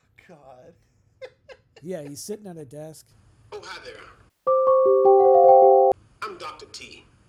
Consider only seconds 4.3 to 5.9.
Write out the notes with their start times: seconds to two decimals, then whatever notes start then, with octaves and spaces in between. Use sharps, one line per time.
4.47 C5 D6
4.67 C5 C#6
4.86 G4
5.05 G4 G5
5.20 C5 F#5
5.34 F5
5.44 C5 G5
5.62 G4